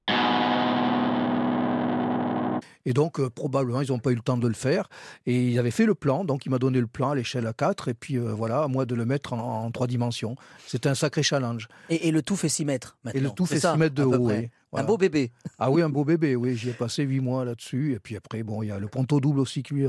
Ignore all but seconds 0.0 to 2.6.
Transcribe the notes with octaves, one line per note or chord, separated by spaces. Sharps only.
G#2 B2